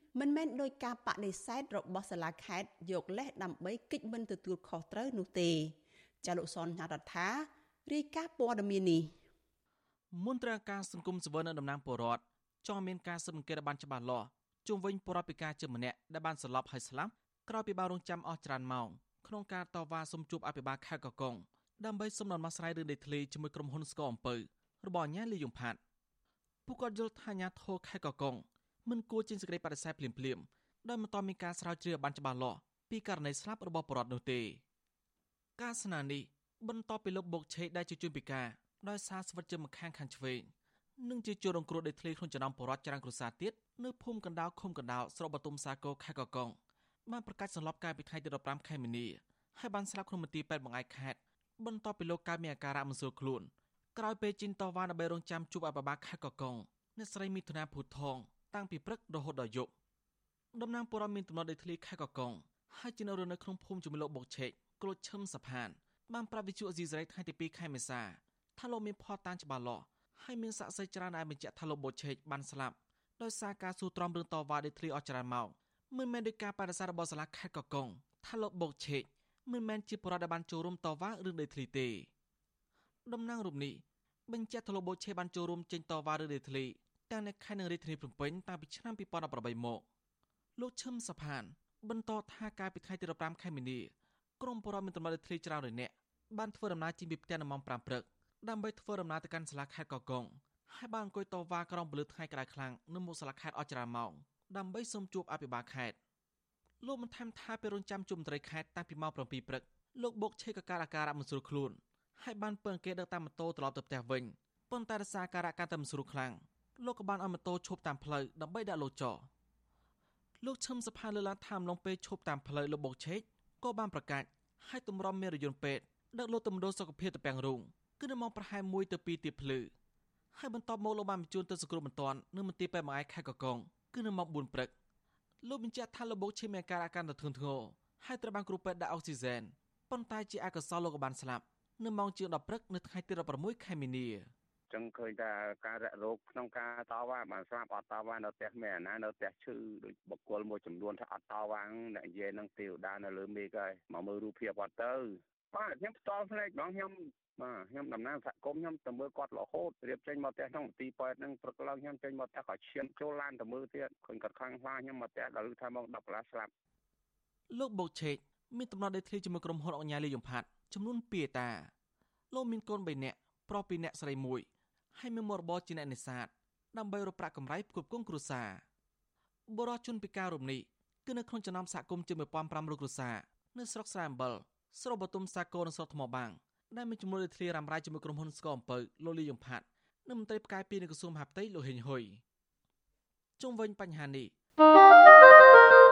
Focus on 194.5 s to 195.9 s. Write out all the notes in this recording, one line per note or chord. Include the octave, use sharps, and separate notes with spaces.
D#4
G4
F5
D#5
C5
D#5
C5
A#4
C5